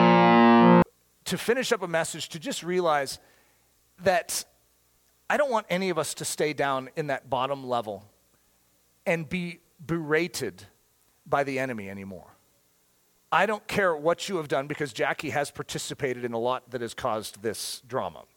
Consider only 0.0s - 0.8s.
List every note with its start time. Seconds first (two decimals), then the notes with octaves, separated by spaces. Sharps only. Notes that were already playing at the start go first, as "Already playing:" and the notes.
Already playing: A#2 F3
0.12 A#3
0.58 F3